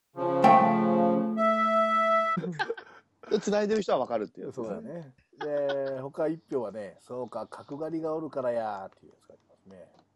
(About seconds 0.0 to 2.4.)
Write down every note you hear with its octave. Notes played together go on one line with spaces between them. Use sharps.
C#3 F3
A3 G5
E5